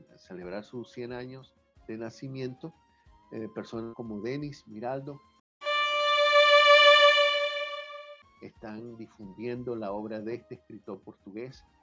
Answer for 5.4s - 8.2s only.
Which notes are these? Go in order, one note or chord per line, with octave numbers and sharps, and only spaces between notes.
D5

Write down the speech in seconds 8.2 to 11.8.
están difundiendo la obra de este escritor portugués